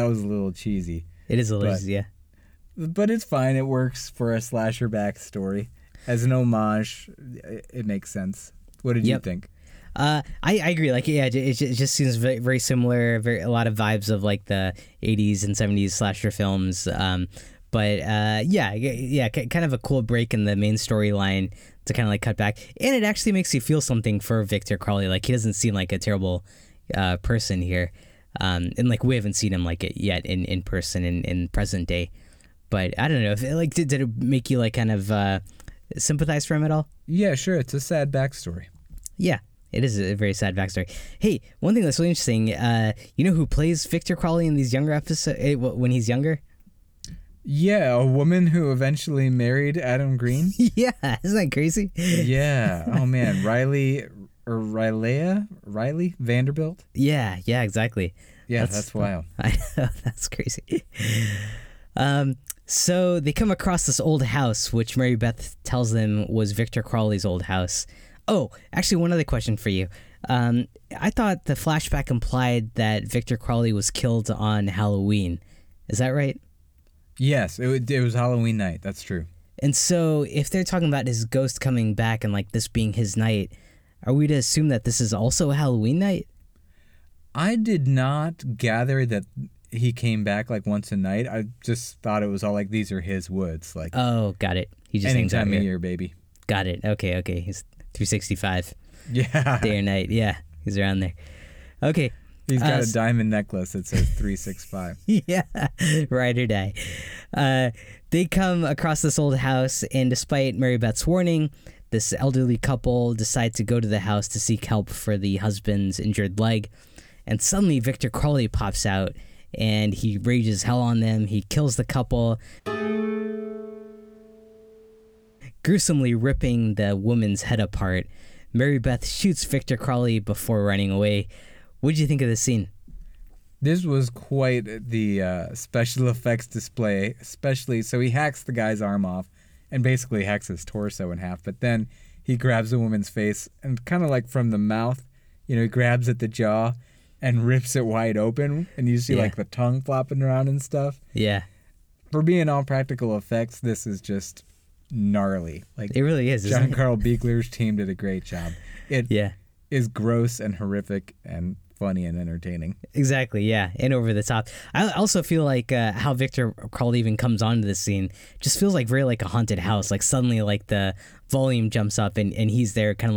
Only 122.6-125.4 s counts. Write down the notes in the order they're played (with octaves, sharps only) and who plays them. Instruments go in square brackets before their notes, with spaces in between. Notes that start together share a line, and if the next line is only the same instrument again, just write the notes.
[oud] A3 G#4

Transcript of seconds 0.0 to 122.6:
was a little cheesy, It is a little, But- yeah. but it's fine. It works for a slasher backstory as an homage. It, it makes sense. What did you think? Uh, I, I agree. Like, yeah, it, it ju- it just seems very, very similar. Very a lot of vibes of like the '80s and '70s slasher films. Um, but uh, yeah, yeah, yeah, kind of a cool break in the main storyline to kind of like cut back, and it actually makes you feel something for Victor Crowley. Like he doesn't seem like a terrible uh, person here, um, and like we haven't seen him like it yet in, in person in, in present day. But I don't know if it, like did, did it make you like kind of uh, sympathize for him at all? Yeah, sure. It's a sad backstory. Yeah, It is a very sad backstory. Hey, one thing that's really interesting. Uh, you know who plays Victor Crowley in these younger episodes when he's younger? Yeah, a woman who eventually married Adam Green. yeah, isn't that crazy? yeah. Oh man, Riley or Riley Rileah Vanderbilt. Yeah, yeah, exactly. Yeah, that's, that's wild. I know that's crazy. um, so they come across this old house, which Mary Beth tells them was Victor Crowley's old house. Oh, actually, one other question for you. Um, I thought the flashback implied that Victor Crowley was killed on Halloween. Is that right? Yes, it, it was Halloween night. That's true. And so, if they're talking about his ghost coming back and like this being his night, are we to assume that this is also a Halloween night? I did not gather that he came back like once a night. I just thought it was all like these are his woods. Like oh, got it. He just anytime of year, baby. Got it. Okay, okay. He's 365. Yeah. Day or night. Yeah. He's around there. Okay. He's got uh, a diamond necklace that says 365. yeah. Ride or die. Uh, they come across this old house, and despite Mary Beth's warning, this elderly couple decide to go to the house to seek help for the husband's injured leg. And suddenly, Victor Crowley pops out and he rages hell on them. He kills the couple,